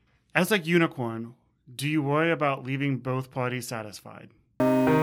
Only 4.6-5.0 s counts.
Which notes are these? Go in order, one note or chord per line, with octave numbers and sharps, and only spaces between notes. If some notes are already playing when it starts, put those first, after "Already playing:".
Already playing: C3 D#4
D#3